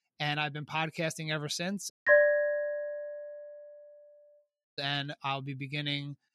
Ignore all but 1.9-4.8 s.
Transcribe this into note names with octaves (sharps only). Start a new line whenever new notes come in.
D5 C6 G#6 A#6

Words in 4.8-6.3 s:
And I'll be beginning,